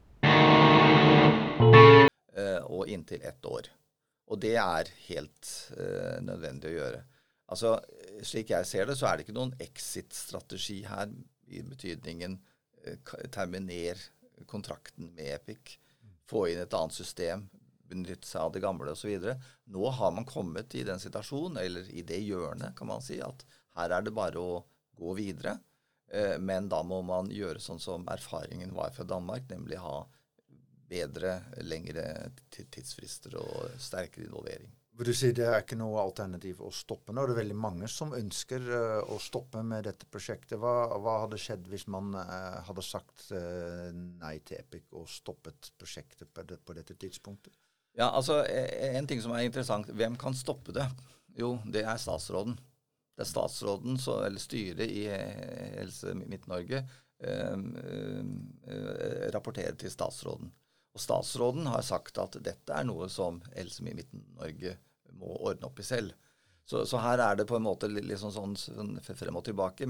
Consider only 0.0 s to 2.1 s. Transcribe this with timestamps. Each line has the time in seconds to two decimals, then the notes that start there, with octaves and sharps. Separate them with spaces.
0.24 D2 D#3
1.60 A#2 A4
1.73 C#3 A4 C#6 A6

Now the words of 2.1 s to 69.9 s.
eh, og inntil ett år. Og det er helt nødvendig å gjøre. Altså, Slik jeg ser det, så er det ikke noen exit-strategi her i betydningen terminer kontrakten med Epic, få inn et annet system, benytte seg av det gamle osv. Nå har man kommet i den situasjonen, eller i det hjørnet, kan man si, at her er det bare å gå videre. Eh, men da må man gjøre sånn som erfaringen var fra Danmark, nemlig ha bedre, lengre tidsfrister og sterkere involvering. Du si Det er ikke noe alternativ å stoppe nå? Det er veldig mange som ønsker uh, å stoppe med dette prosjektet. Hva, hva hadde skjedd hvis man uh, hadde sagt nei til Epic og stoppet prosjektet på, det, på, dette tidspunktet? Ja, altså En ting som er interessant. Hvem kan stoppe det? Jo, det er statsråden. Det er statsråden, så, eller styret i eh, Helse Midt-Norge, eh, eh, rapporterer til statsråden. Og statsråden har sagt at dette er noe som Helse Midt-Norge må ordne opp i selv. Så, så, her er det på en måte liksom sånn, sånn frem og tilbake.